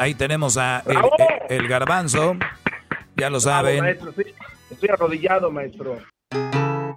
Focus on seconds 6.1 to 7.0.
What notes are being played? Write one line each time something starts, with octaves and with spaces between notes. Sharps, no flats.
C3 G#4
C#3 E3 A4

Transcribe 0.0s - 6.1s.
Ahí tenemos a el, garbanzo. Ya lo saben. maestro, Estoy arrodillado, maestro.